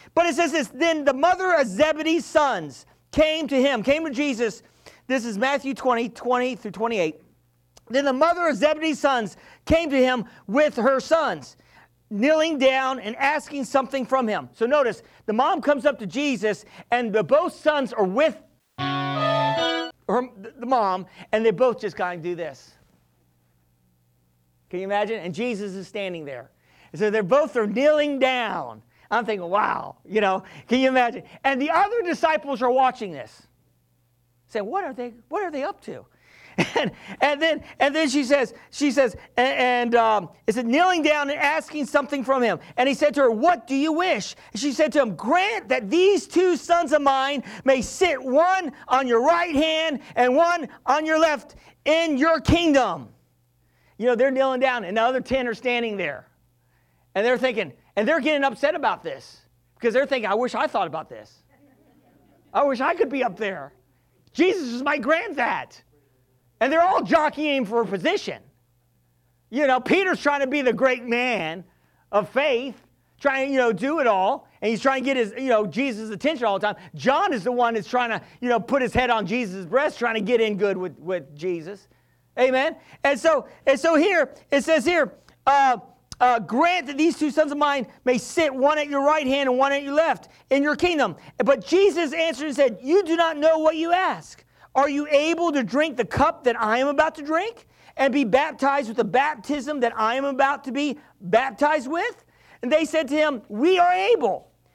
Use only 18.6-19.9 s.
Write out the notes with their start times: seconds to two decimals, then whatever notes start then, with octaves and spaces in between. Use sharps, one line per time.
18.79 C#3 F#4
19.15 C5 D#5 E5 A5
19.57 B3 E4 F#6